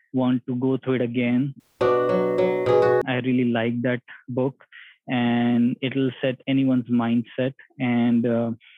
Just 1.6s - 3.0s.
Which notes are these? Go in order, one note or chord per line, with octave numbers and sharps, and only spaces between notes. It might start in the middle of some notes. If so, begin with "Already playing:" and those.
B2 D4 F#4
F#3
F#3
B2 G#4
F#4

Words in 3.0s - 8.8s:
I really like that book and it'll set anyone's mindset. And uh,